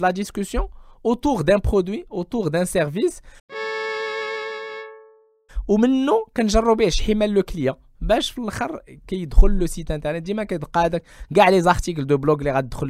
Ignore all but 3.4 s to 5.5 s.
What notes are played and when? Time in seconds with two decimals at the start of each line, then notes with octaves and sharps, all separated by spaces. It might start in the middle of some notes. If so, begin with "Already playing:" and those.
3.53 A4 C#5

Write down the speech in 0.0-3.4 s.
la discussion autour d'un produit autour d'un service